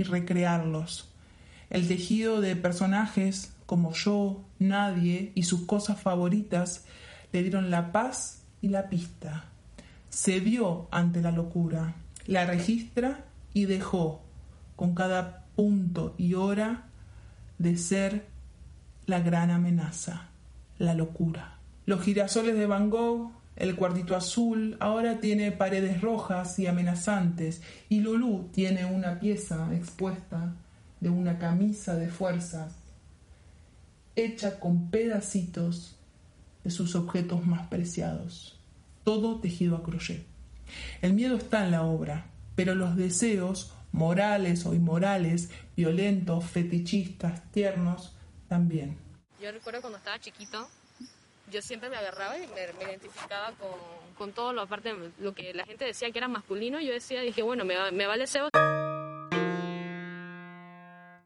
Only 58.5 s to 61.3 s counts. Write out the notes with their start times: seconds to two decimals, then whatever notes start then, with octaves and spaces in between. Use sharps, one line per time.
58.54 D3 D#4 C#5 D#5 D6 D#6 G#6
59.32 F3 E4 F#4 A#4